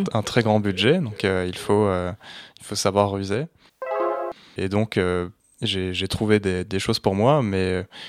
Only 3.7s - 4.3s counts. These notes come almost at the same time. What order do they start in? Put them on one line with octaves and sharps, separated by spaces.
C5 E5 G#4 C#5 F4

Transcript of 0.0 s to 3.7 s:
un, mm. très grand budget. Donc il, faut, il faut savoir ruser.